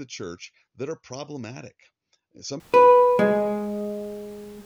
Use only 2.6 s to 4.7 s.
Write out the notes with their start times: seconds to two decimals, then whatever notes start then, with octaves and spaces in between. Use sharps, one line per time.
2.74 B4
3.19 G#3